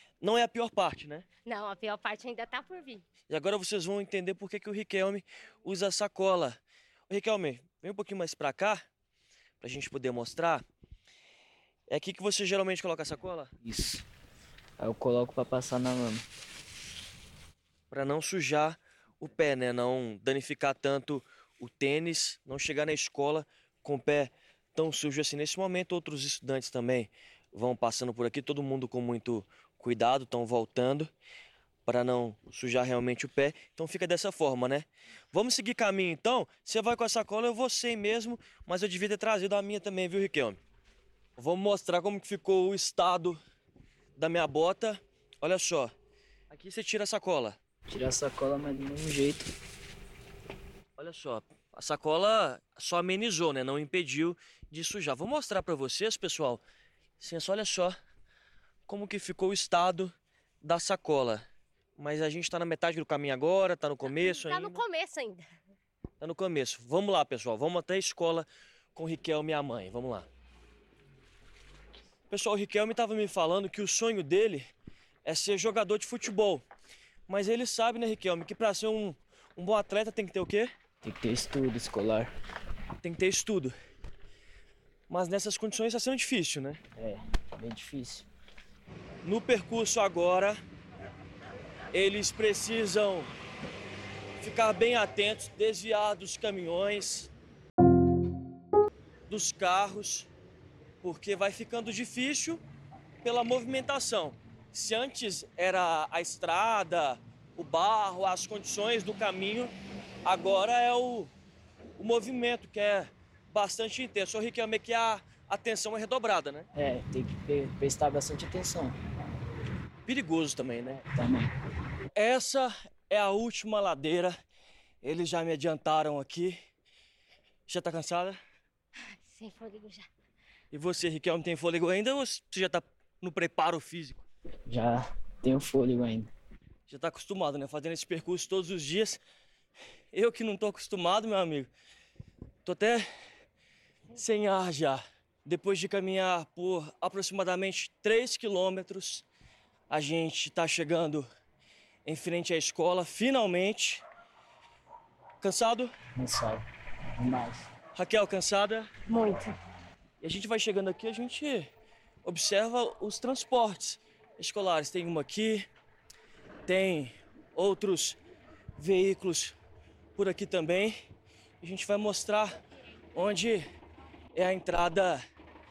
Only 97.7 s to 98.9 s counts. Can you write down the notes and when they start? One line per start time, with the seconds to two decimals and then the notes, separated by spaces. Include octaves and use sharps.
97.78 F2 C3 F3 F4
98.73 G#4